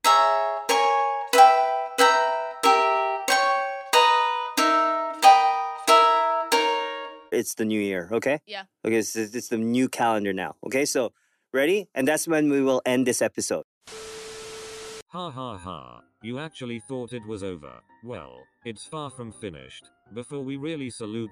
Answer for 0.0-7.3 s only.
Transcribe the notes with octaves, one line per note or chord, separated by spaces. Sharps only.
G#4 C#5 E5 A#5
A#4 C#5 G#5 C#6
B4 E5 G5
B4 E5 G5 A#5
G4 A#4 E5
C#5 G5 C#6
B4 D#5 A#5
D#4 A#4 E5
A#4 D#5 G5 B5
E4 A#4 E5
D#4 A#4 C#5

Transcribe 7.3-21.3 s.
It's the new year. Okay. Yeah. Okay. So it's, it's the new calendar now. Okay. So ready? And that's when we will end this episode. Ha ha ha. You actually thought it was over. Well, it's far from finished. Before we really salute